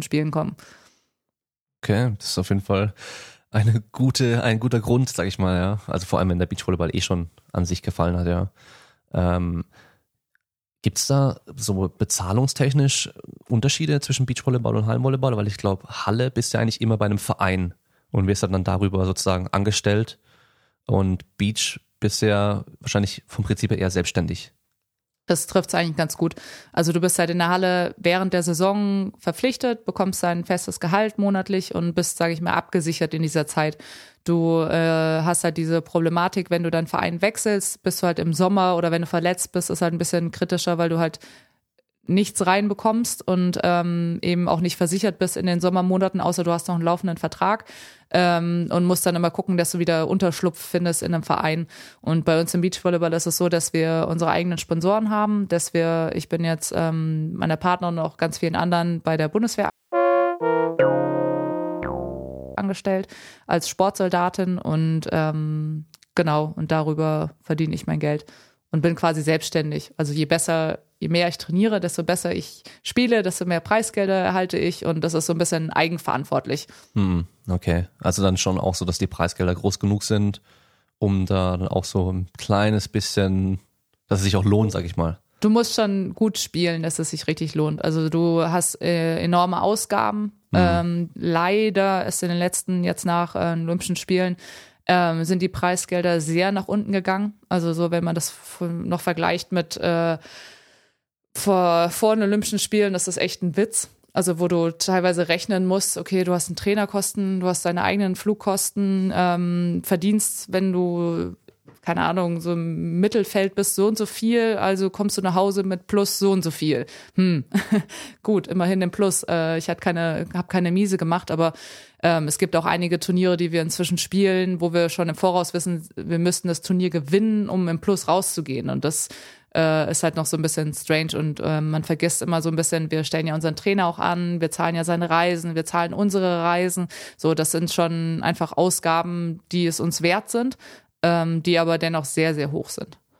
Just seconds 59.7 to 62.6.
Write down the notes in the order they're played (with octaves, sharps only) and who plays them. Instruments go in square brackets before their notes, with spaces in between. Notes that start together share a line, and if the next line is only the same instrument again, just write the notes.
[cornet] F4 [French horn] C#5
[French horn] E3 [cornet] A#4
[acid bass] C#3 [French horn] F3 [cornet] D#4 [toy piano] C5
[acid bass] C2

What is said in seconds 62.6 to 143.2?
angestellt als Sportsoldatin und ähm, genau, und darüber verdiene ich mein Geld und bin quasi selbstständig. Also je besser, je mehr ich trainiere, desto besser ich spiele, desto mehr Preisgelder erhalte ich und das ist so ein bisschen eigenverantwortlich. Hm, okay, also dann schon auch so, dass die Preisgelder groß genug sind, um da dann auch so ein kleines bisschen, dass es sich auch lohnt, sag ich mal. Du musst schon gut spielen, dass es sich richtig lohnt. Also du hast äh, enorme Ausgaben. Mhm. Ähm, leider ist in den letzten, jetzt nach äh, Olympischen Spielen, ähm, sind die Preisgelder sehr nach unten gegangen. Also so, wenn man das noch vergleicht mit äh, vor, vor den Olympischen Spielen, das ist echt ein Witz. Also wo du teilweise rechnen musst, okay, du hast einen Trainerkosten, du hast deine eigenen Flugkosten, ähm, verdienst, wenn du keine Ahnung, so im Mittelfeld bist so und so viel, also kommst du nach Hause mit plus so und so viel. Hm, gut, immerhin im Plus. Äh, ich hatte keine, habe keine Miese gemacht, aber ähm, es gibt auch einige Turniere, die wir inzwischen spielen, wo wir schon im Voraus wissen, wir müssten das Turnier gewinnen, um im Plus rauszugehen. Und das äh, ist halt noch so ein bisschen strange und äh, man vergisst immer so ein bisschen, wir stellen ja unseren Trainer auch an, wir zahlen ja seine Reisen, wir zahlen unsere Reisen. So, das sind schon einfach Ausgaben, die es uns wert sind ähm, die aber dennoch sehr, sehr hoch sind.